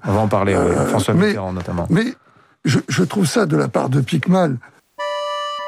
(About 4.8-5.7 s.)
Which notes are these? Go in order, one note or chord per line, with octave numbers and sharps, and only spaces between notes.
D5 B5